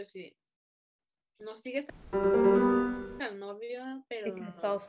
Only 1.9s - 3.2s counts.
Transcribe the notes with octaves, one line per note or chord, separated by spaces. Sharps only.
G3
G3
A#3
G3
B3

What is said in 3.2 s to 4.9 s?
al novio, pero.